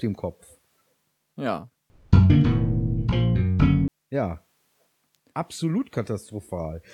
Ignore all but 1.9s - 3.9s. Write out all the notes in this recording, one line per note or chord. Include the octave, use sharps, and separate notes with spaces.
F#2
D3 D#3 A#3 D4
E1 A2 D#3 B3
A#1 F3
F#2
F#1 D3 C#4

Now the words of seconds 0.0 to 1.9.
dem Kopf. ja.